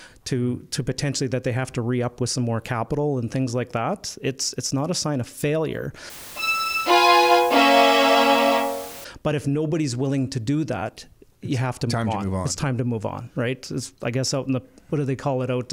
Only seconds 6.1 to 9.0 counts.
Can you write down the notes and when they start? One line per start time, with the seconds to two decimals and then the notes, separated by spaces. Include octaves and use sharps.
6.39 E6
6.87 F4 B4 G#5
7.52 A#3 C#4 E5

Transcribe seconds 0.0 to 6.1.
to to potentially that they have to re up with some more capital and things like that. It's it's not a sign of failure,